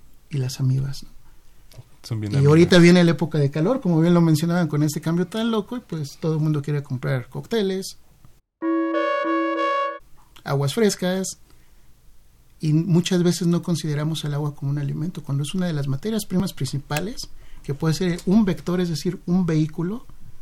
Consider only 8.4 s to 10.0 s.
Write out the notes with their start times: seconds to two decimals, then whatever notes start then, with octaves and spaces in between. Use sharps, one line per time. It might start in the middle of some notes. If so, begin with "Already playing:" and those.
8.62 E4 C#5
8.94 B4 C#5 D5
9.24 E4 C#5
9.56 B4 C#5 D5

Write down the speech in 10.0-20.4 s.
aguas frescas, y muchas veces no consideramos el agua como un alimento, cuando es una de las materias primas principales, que puede ser un vector, es decir, un vehículo